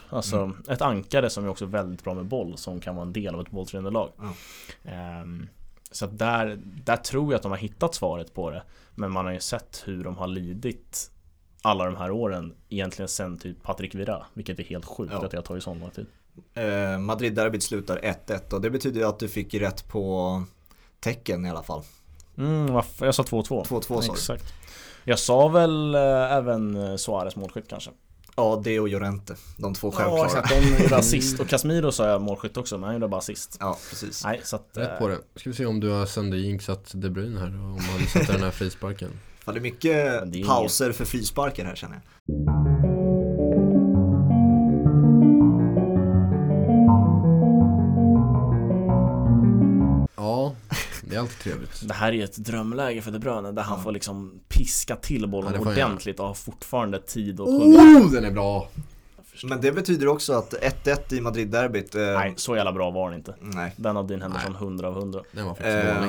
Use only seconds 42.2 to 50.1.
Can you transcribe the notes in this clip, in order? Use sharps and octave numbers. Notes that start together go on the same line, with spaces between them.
D2
D2
C#3
F#3
D2
D2
D3
G3
C#4
F#2
C#3
A#3
D2
D2
D3
A#3
D4
A#1
A#2
F#3
F#2
F#2
D3
G3
A#3
G2
E3
E3
A#3
F#2
C#3
A#3
B1
B1
A#2
F#3
B1
B1
A#2
G3
C#4
C#2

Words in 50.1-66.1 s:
Ja, det är alltid trevligt. Det här är ett drömläge för De Bruyne där han får liksom piska till bollen Ja, ordentligt och har fortfarande tid att skjuta. Oh, den är bra! Men det betyder också att 1-1 i Madrid-derbyt. Eh, Nej, så jävla bra var den inte. nej. Den av Dean Henderson 100 av 100. Den var faktiskt Ehm.